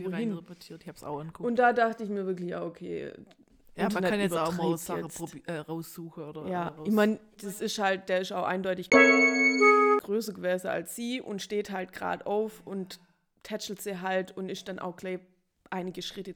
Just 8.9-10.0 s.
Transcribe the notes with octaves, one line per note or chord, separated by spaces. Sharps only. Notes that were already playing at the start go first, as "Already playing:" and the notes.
C4 A4 A#4 C#5 E5 C#7
G#4